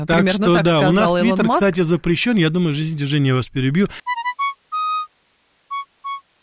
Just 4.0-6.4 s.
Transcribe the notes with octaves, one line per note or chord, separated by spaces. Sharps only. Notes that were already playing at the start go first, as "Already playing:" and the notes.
B5
A#5
B5
C#6
D#6
C#6
C#6